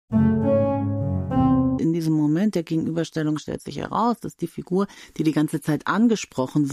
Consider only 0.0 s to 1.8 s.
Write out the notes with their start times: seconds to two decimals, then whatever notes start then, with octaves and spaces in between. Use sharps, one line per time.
0.12 F#2 C#3 A3
0.41 G#2 C#4
0.72 G#2
1.02 F#2 C#3
1.31 E2 C3 C4